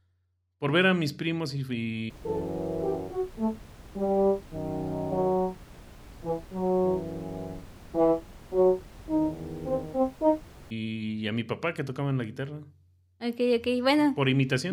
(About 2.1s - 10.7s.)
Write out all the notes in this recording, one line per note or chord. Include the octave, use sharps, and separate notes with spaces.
F#2 E3 A4
G4
F#4
A3
G3
F#2 D#3
F#3
E3
F#3
F#2 E3
E3
F#3
E2 D#3 D#4
C4
C4
D#4